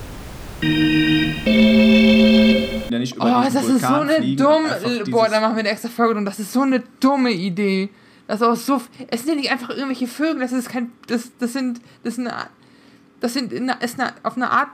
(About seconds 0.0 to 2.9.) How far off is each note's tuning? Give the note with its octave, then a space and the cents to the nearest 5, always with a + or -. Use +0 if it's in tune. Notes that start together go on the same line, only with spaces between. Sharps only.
D#3 +0 A#3 +5 D#4 +0
A3 +0 G4 +0 C5 +25